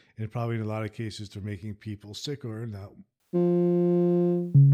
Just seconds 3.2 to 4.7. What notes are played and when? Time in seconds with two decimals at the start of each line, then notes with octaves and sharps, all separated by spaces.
3.34 F3
4.55 C#3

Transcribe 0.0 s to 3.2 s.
and probably in a lot of cases, they're making people sicker, and not